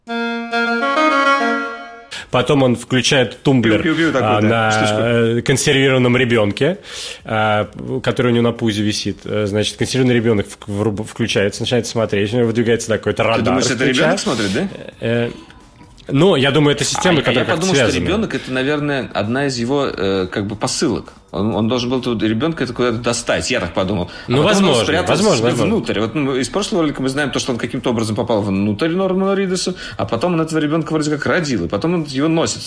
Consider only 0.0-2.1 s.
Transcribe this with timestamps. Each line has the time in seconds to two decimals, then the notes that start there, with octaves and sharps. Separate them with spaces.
0.09 A#3
0.52 A#3
0.66 A#3
0.81 C#4
0.96 D#4
1.10 C#4
1.25 C#4
1.40 A#3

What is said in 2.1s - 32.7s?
потом он включает тумблер Пью -пью -пью такой, на да, консервированном ребенке, который у него на пузе висит. Э, значит, консервированный ребенок включается, начинает смотреть, у него выдвигается такой то радар. Ты думаешь, это ребенок смотрит, да? Э, ну, я думаю, это система, а, которая Я подумал, связана. что ребенок это, наверное, одна из его э, как бы посылок. Он, он должен был тут ребенка это куда-то достать, я так подумал. А ну, возможно, он возможно, возможно. внутрь. Вот ну, из прошлого ролика мы знаем то, что он каким-то образом попал внутрь Нормана Ридеса, а потом он этого ребенка вроде как родил, и потом он его носит с